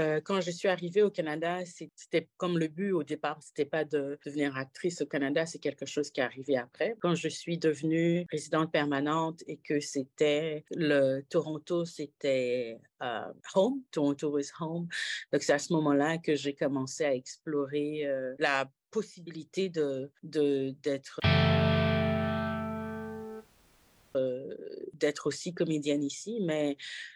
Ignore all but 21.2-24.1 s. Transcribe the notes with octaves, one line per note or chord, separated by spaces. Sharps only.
F#2 C#3 E3 A3 G4